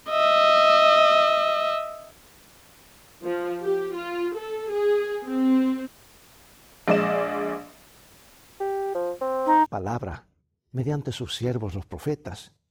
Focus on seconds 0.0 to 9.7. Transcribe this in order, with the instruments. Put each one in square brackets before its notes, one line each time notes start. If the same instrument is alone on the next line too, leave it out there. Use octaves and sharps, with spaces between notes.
[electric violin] D#5 E5
[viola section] F3
G4
F4
A4
G#4
C4
[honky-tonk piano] A#1 G#3 D5 D#5 E7
[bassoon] G4
F3
C4
[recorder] D#4